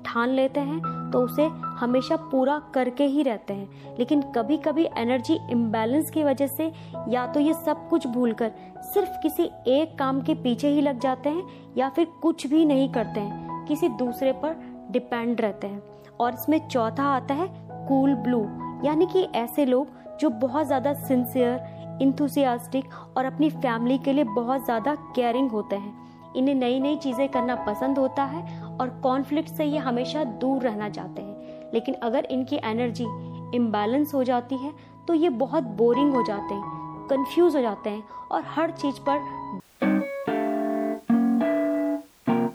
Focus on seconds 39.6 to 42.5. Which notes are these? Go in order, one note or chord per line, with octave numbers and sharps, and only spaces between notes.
G3 C4 D4 D#4 C#5 D5
C#5
A3 D4 G4 A4 F5
A#3 C#4
D4 B4 E5 G#5
C3 F3 A#3 A#4 G5 A#5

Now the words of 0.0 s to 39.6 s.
ठान लेते हैं तो उसे हमेशा पूरा करके ही रहते हैं। लेकिन कभी कभी एनर्जी इम्बैलेंस की वजह से या तो ये सब कुछ भूलकर सिर्फ़ किसी एक काम के पीछे ही लग जाते हैं या फिर कुछ भी नहीं करते हैं। किसी दूसरे पर डिपेंड रहते हैं। और इसमें चौथा आता है कूल ब्लू, यानी कि ऐसे लोग जो बहुत ज़्यादा सिंसियर इंथुसियास्टिक और अपनी फैमिली के लिए बहुत ज़्यादा केयरिंग होते हैं। इन्हें नई नई चीज़ें करना पसंद होता है और कॉन्फ्लिक्ट से ये हमेशा दूर रहना चाहते हैं। लेकिन अगर इनकी एनर्जी इम्बैलेंस हो जाती है तो ये बहुत बोरिंग हो जाते हैं कंफ्यूज हो जाते हैं और हर चीज़ पर